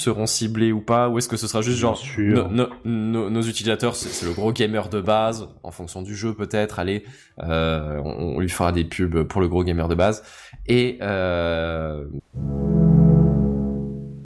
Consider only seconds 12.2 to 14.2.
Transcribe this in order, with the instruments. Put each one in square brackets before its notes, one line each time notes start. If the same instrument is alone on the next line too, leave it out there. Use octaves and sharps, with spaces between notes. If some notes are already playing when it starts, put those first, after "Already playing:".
[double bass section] C#2 E3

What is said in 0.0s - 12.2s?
seront ciblées ou pas, ou est-ce que ce sera juste Bien genre no- no- no- nos utilisateurs, c'est le gros gamer de base, en fonction du jeu peut-être. Allez, euh, on, on lui fera des pubs pour le gros gamer de base. Et euh,